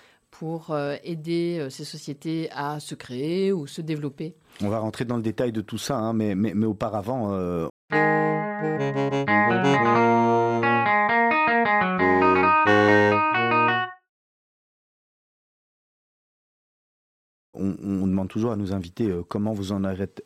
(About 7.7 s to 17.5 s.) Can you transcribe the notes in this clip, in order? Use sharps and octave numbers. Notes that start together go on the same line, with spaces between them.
D#3 G#3
D#3
C#3
C#3
C#3
G#2 G#3
A#2
F#3
C#3
G#3
A#2
G#3
A#3
C#4
G#3
A#3
D#4
A#3
G#3
F#3
F#2 G#3
D#4
C#4
D#4
G#2 F#4
D#4
D#4
A#2 F#4
D#4
F#4